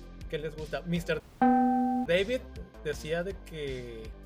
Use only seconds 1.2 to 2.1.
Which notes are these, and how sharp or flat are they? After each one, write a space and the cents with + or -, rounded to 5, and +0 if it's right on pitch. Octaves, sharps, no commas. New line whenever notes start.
B3 +0 G5 -20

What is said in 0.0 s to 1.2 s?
¿qué les gusta? Mr.